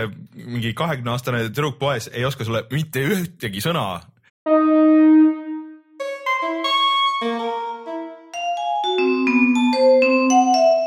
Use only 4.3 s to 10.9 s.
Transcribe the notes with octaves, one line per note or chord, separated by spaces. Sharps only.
D#4
C#5
C6
E4
C#6
A#3
A#4
E4
F5
G#5
F#4
C4
B3
A5
C5
C4
F#5
E5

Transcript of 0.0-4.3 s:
mingi kahekümne aastane tüdruk poes ei oska sulle mitte ühtegi sõna